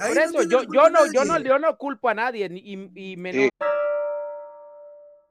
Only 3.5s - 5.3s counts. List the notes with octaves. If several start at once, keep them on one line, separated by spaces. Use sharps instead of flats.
D5 A#5 E6 F6 G#6 B6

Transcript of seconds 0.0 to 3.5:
Por eso, yo, yo, no, yo, no, yo no culpo a nadie, y, y menos